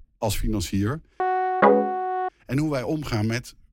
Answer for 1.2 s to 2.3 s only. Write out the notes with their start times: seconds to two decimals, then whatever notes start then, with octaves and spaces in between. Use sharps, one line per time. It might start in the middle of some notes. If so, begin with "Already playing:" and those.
Already playing: F#4
1.62 G#3 C#4 F#4 G#4 B4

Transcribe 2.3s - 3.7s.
En hoe wij omgaan met